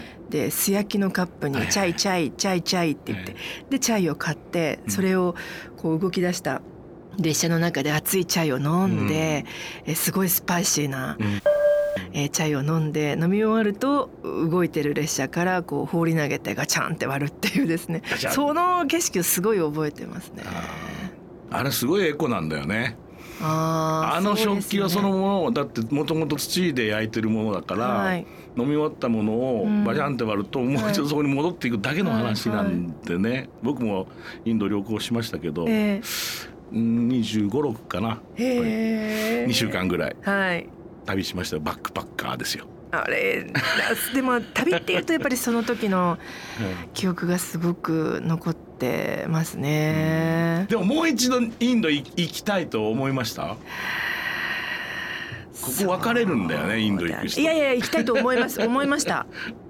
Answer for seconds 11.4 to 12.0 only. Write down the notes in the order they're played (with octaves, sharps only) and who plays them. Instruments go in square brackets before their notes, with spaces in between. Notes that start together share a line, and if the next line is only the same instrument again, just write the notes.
[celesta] D5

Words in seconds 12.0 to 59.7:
えチャイを飲んで飲み終わると動いてる列車からこう放り投げてガチャンって割るっていうですね。その景色をすごい覚えてますね。あれすごいエコなんだよね。あ,あの食器はそのものを、ね、だってもともと土で焼いてるものだから、はい、飲み終わったものをバジャンって割ると、もう一度そこに戻っていくだけの話なんでね、はい、僕も インド旅行しましたけど、えー、2 5 6かな。2週間ぐらい、はい、旅しましたバックパッカーですよ。あれでも旅っていうとやっぱりその時の記憶がすごく残ってますね、うん、でももう一度インド行きたいと思いました？ここ分かれるんだよねインド行く人いやいや行きたいと思います 思いました。